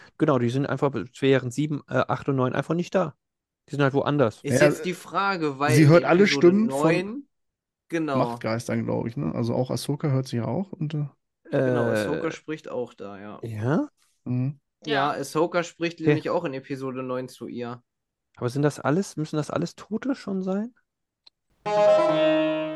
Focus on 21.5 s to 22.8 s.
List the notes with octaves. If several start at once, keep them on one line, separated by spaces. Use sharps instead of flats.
G#3
G#3
C4
E4
D#3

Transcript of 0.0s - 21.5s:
genau, die sind einfach während 7, äh, 8 und 9 einfach nicht da. Die sind halt woanders. Ist Ja, jetzt die Frage, weil sie hört alle Episode Stimmen von 9, genau, Machtgeistern, glaube ich, ne? Also auch Ahsoka hört sie ja auch. Und, äh, genau, Äh, Ahsoka spricht auch da, ja. ja? mh. Ja, Ja. Ahsoka spricht Okay. nämlich auch in Episode 9 zu ihr. Aber sind das alles, müssen das alles Tote schon sein?